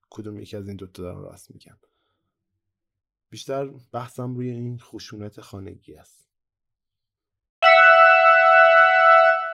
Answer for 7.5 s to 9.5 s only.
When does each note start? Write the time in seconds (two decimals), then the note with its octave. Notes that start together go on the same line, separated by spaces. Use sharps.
7.62 E5 F#5 E6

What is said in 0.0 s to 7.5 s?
کدوم یکی از این دوتا دارن راست میگن. بیشتر بحثم روی این خشونت خانگی است.